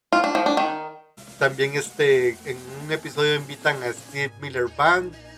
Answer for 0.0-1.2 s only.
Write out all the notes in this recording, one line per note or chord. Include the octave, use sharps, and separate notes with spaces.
F4
D4
F3
D4
D#3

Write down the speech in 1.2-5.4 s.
También este, en un episodio invitan a Steve Miller Band,